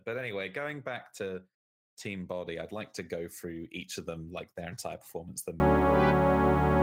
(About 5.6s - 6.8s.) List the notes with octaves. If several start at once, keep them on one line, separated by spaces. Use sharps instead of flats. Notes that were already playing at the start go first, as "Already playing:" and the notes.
Already playing: D2 D3 F#3 C#4
G4 B4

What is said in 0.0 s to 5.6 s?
But anyway, going back to Team Body, I'd like to go through each of them, like their entire performance, then